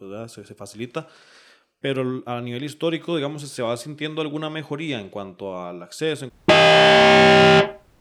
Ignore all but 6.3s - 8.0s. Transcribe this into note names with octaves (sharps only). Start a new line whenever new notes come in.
G4 D#5